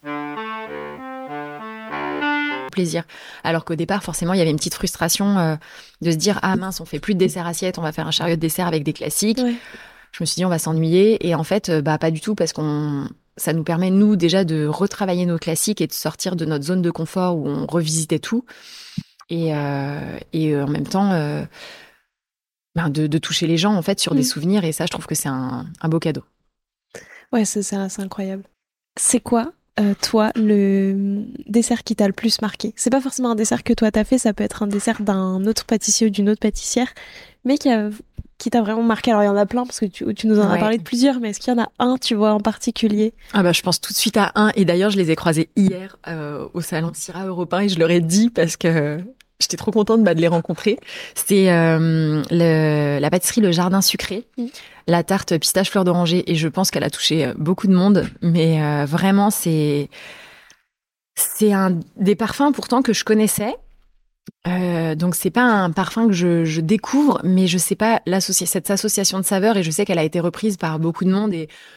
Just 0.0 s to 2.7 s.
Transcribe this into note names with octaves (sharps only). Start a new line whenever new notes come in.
D3
A3
D2
C4
D3
A3
D2
D4
C3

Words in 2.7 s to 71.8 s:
plaisir. Alors qu'au départ, forcément, il y avait une petite frustration de se dire ah mince, on fait plus de dessert assiette, on va faire un chariot de dessert avec des classiques. Je me suis dit, on va s'ennuyer. Et en fait, euh, bah, pas du tout, parce qu'on ça nous permet, nous, déjà, de retravailler nos classiques et de sortir de notre zone de confort où on revisitait tout. Et, euh, et euh, en même temps, ben, de, toucher les gens, en fait, sur des mm. souvenirs. Et ça, je trouve que c'est un, beau cadeau. Ouais, c'est incroyable. C'est quoi, toi, le dessert qui t'a le plus marqué? C'est pas forcément un dessert que toi t'as fait, ça peut être un dessert d'un autre pâtissier ou d'une autre pâtissière, mais qui a qui t'a vraiment marqué Alors il y en a plein parce que tu, tu nous en as parlé de plusieurs, mais est-ce qu'il y en a un, tu vois, en particulier? Ah bah je pense tout de suite à un. Et d'ailleurs je les ai croisés hier euh, au salon Syrah Européen et je leur ai dit parce que j'étais trop contente bah, de les rencontrer. C'était euh, la pâtisserie Le Jardin Sucré, mm. la tarte pistache fleur d'oranger et je pense qu'elle a touché euh, beaucoup de monde. Mais vraiment c'est c'est un des parfums pourtant que je connaissais euh, donc c'est pas un parfum que je, découvre, mais je sais pas cette association de saveurs et je sais qu'elle a été reprise par beaucoup de monde et